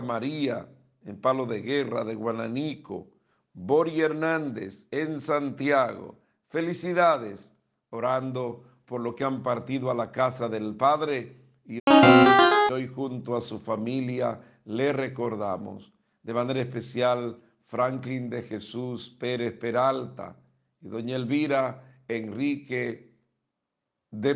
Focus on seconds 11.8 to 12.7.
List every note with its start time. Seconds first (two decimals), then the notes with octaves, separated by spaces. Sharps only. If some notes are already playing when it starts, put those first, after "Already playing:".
11.87 C#4 D#4
12.03 B2 C4 F5
12.26 G4
12.39 F4 G6
12.51 G#4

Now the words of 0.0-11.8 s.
María en Palo de Guerra de Guananico, Bori Hernández en Santiago. Felicidades, orando por lo que han partido a la casa del Padre y